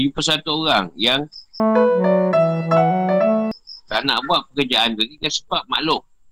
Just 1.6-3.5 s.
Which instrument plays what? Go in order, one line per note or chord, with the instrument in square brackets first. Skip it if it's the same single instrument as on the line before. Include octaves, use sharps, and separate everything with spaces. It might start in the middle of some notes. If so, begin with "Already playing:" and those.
Already playing: [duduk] A3
[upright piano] B4
[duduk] F#3
[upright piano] D5
[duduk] E3 [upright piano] E5
[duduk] E3
[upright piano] E5
F#5
[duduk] F#3
[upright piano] D5
[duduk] A3 [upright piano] E5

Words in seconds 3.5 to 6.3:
tak nak buat pekerjaan tu, dia sebab makhluk.